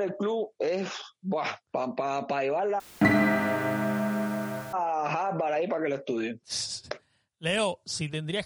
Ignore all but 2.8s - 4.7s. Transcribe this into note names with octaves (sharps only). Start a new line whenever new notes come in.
G#2 C3 B6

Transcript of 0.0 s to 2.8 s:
el club es para pa, llevarla